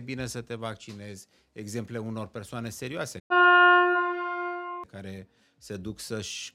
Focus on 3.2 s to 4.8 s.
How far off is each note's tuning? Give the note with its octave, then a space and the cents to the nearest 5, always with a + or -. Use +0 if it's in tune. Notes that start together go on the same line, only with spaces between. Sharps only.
F4 +30
F4 +15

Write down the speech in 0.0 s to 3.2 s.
bine să te vaccinezi, exemple unor persoane serioase